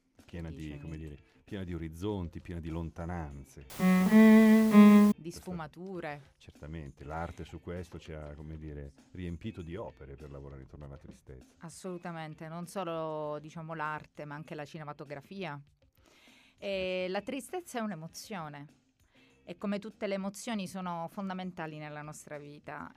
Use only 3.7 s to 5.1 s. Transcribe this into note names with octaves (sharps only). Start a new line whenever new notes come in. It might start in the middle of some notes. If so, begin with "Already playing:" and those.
F#3
A3
G#3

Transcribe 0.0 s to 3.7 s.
piena di, dire, piena di, orizzonti, piena di lontananze.